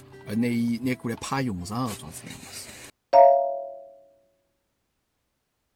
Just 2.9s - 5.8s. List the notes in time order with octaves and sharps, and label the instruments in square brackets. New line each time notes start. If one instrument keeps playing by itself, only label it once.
[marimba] C#5 E5 F5 A#5